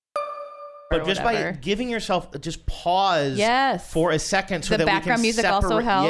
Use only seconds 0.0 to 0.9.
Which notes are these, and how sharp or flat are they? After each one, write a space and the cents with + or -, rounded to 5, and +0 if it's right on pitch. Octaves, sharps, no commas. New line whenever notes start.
D5 -25 D6 +35